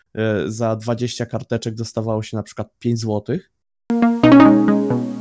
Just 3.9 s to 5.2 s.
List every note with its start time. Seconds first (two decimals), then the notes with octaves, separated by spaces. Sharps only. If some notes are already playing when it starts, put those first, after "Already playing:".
Already playing: A#3
4.02 A#3
4.23 B2 D#4
4.32 C#4
4.40 D#4
4.46 G#3
4.68 G#3
4.90 B2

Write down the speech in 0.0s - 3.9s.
e, za 20 karteczek dostawało się na przykład 5 zł,